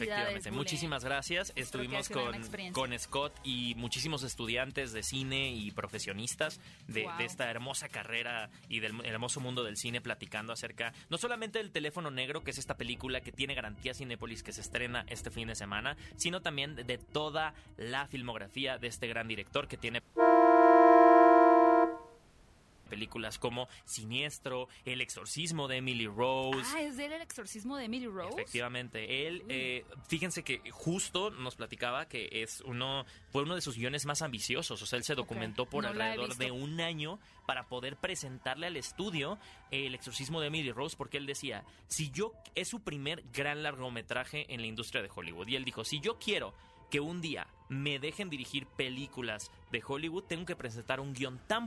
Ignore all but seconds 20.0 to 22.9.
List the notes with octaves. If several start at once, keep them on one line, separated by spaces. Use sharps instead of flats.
E4 F4 A#4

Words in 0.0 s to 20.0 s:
Efectivamente, Bully. muchísimas gracias. Estuvimos con, con Scott y muchísimos estudiantes de cine y profesionistas de, Wow. de esta hermosa carrera y del el hermoso mundo del cine platicando acerca no solamente del teléfono negro, que es esta película que tiene garantía Cinépolis que se estrena este fin de semana, sino también de toda la filmografía de este gran director que tiene